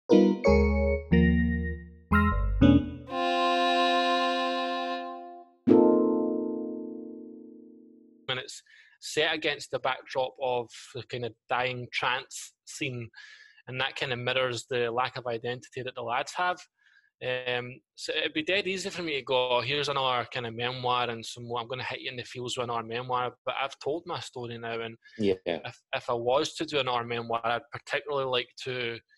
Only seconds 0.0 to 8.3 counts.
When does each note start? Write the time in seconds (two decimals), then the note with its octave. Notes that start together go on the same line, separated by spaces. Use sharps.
0.09 G3 B3 D#4 F4 A#4 B4
0.44 D2 G#3 G#4 A#4 C#5 C#7
1.11 D#2 F3 A#3 A#6
2.11 E2 G#3 C6 E6 F6 A#6
2.32 G1
2.61 E2 B2 A3 B3 C#4 D4
3.11 C4 F4
5.67 A#3 C4 D#4 F4 A4 A#4